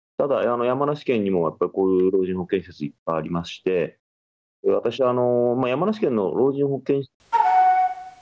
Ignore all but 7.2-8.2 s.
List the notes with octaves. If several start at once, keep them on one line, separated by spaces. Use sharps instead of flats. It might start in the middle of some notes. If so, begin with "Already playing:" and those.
A#5
A5
F#5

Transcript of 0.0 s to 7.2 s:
ただ、あの山梨県にもやっぱりこういう老人保健施設いっぱいありまして、私はあの、まあ、山梨県の老人保健